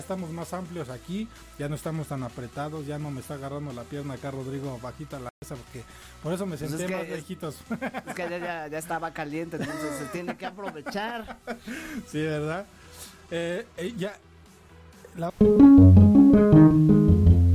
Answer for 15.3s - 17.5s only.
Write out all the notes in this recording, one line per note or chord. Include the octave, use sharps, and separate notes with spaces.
G#3
C#4
F#2
G#3
C#4
G#3
D#3
D#3
G#3
F2
F2